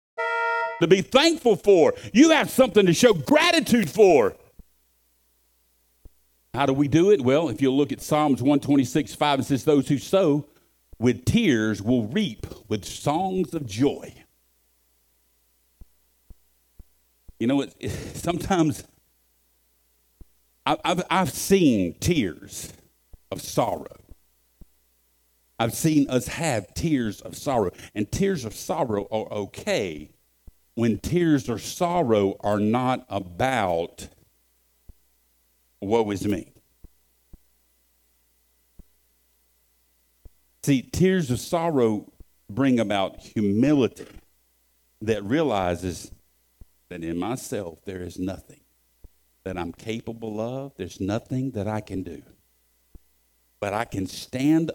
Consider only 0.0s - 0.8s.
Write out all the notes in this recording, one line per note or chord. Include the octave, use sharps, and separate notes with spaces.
A#4 E5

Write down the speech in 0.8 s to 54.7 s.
to be thankful for. You have something to show gratitude for. How do we do it? Well, if you look at Psalms 126, 5, it says, Those who sow with tears will reap with songs of joy. You know, it, it, sometimes I, I've, I've seen tears of sorrow. I've seen us have tears of sorrow. And tears of sorrow are okay when tears of sorrow are not about woe is me. See, tears of sorrow bring about humility that realizes that in myself there is nothing that I'm capable of, there's nothing that I can do. But I can stand